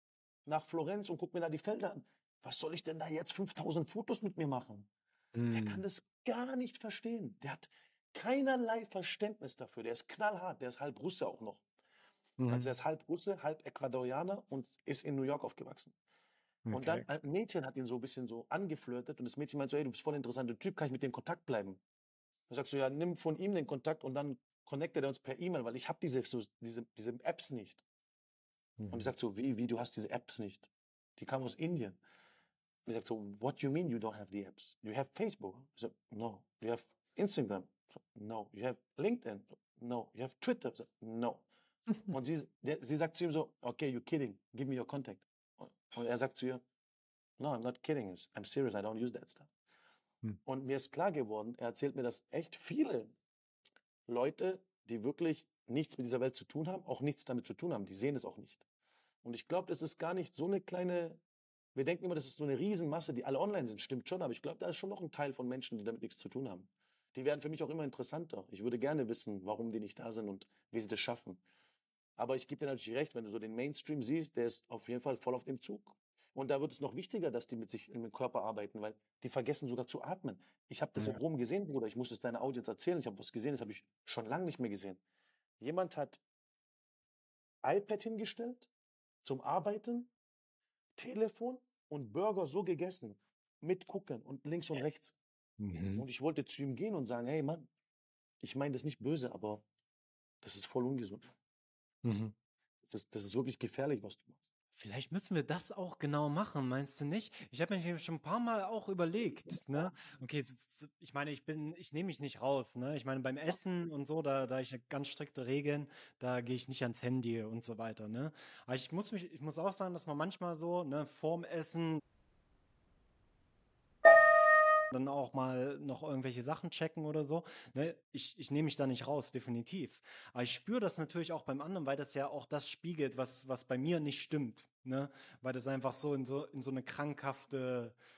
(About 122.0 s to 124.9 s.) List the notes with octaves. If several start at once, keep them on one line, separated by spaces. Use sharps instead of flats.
D#5 E5 G#5 A#6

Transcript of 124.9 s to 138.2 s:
dann auch mal noch irgendwelche Sachen checken oder so, ne? Ich, ich nehme mich da nicht raus, definitiv. Aber ich spüre das natürlich auch beim anderen, weil das ja auch das spiegelt, was, was bei mir nicht stimmt, ne? Weil das einfach so in so, in so eine krankhafte,